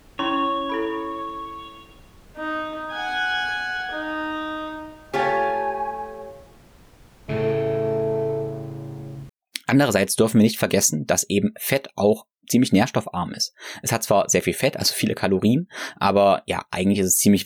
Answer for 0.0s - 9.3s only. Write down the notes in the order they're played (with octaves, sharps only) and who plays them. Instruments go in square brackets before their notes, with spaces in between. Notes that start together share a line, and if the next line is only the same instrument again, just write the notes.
[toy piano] C#4 E4 C6 [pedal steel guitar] C#5
[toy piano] E4 A4 B5
[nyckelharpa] D#4
F#5 G#5
D#4
[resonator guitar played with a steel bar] A3 F4 G4 [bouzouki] C#5 [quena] G#5
[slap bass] A2 C#3 [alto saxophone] A3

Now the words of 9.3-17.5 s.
Andererseits dürfen wir nicht vergessen, dass eben Fett auch ziemlich nährstoffarm ist. Es hat zwar sehr viel Fett, also viele Kalorien, aber ja, eigentlich ist es ziemlich